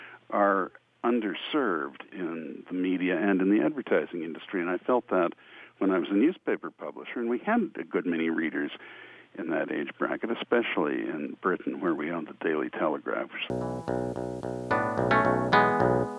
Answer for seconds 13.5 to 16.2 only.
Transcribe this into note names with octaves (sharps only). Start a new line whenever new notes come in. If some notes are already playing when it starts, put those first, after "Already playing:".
Already playing: B1
E3
B1
B1
B1
A2 B3 D4
B1
A3 C#4
B1
E3 G#3 B3
B1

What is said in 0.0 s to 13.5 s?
are underserved in the media and in the advertising industry. And I felt that when I was a newspaper publisher, and we had a good many readers in that age bracket, especially in Britain, where we owned the Daily Telegraph, which is